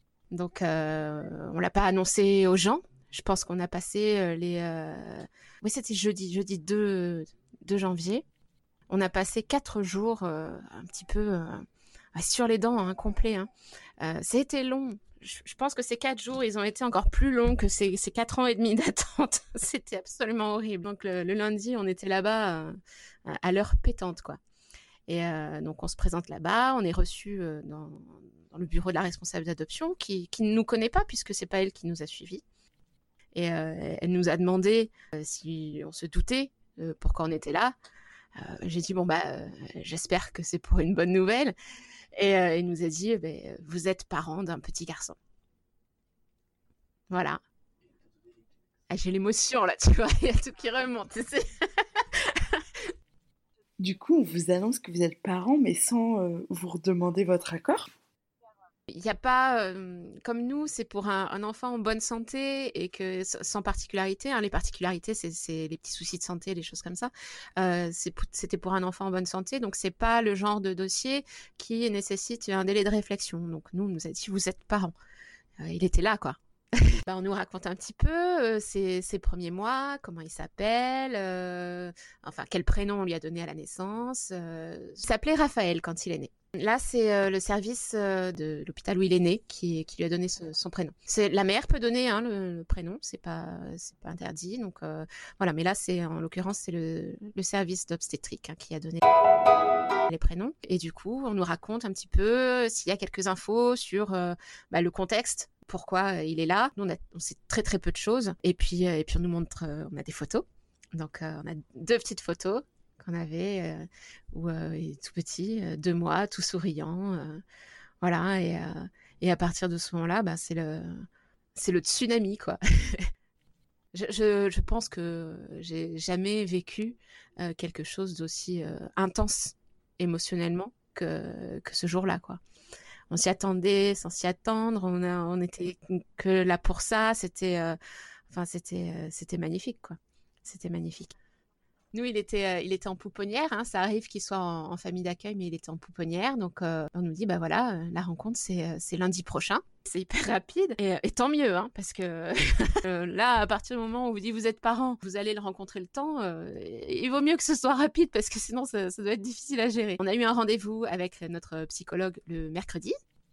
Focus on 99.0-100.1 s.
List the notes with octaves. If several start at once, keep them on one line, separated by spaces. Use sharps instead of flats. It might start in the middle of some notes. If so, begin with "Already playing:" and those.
E4 G#4 B4 E5 F#5
E5 F#5
E4 G#4 B4 E5 F#5
E4 G4 A#4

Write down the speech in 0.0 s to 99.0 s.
Donc, euh, on l'a pas annoncé aux gens. Je pense qu'on a passé euh, les. Euh, oui, c'était jeudi, jeudi 2, 2 janvier. On a passé quatre jours un petit peu sur les dents, hein, complet. Hein. Euh, c'était long. Je, pense que ces quatre jours, ils ont été encore plus longs que ces, quatre ans et demi d'attente. C'était absolument horrible. Donc le, lundi, on était là-bas euh, à l'heure pétante, quoi. Et euh, donc on se présente là-bas, on est reçu euh, dans, le bureau de la responsable d'adoption, qui, qui ne nous connaît pas puisque c'est pas elle qui nous a suivis. Et euh, elle nous a demandé si on se doutait pourquoi on était là. J'ai dit bon bah j'espère que c'est pour une bonne nouvelle. Et euh, il nous a dit, ben, vous êtes parent d'un petit garçon. Voilà. Ah, j'ai l'émotion là, tu vois, il y a tout qui remonte. Du coup, on vous annonce que vous êtes parent, mais sans euh, vous redemander votre accord il n'y a pas, euh, comme nous, c'est pour un, enfant en bonne santé et que sans particularité. Hein, les particularités, c'est les petits soucis de santé, les choses comme ça. Euh, C'était pour un enfant en bonne santé, donc c'est pas le genre de dossier qui nécessite un délai de réflexion. Donc nous, on nous a dit vous êtes parents. Euh, il était là, quoi. bah, on nous raconte un petit peu euh, ses, ses, premiers mois, comment il s'appelle, euh, enfin quel prénom on lui a donné à la naissance. il s'appelait Raphaël quand il est né. Là, c'est euh, le service euh, de l'hôpital où il est né qui, qui lui a donné son prénom. C'est la mère peut donner hein, le, prénom, c'est pas c'est pas interdit. Donc euh, voilà, mais là c'est en l'occurrence c'est le, le service d'obstétrique hein, qui a donné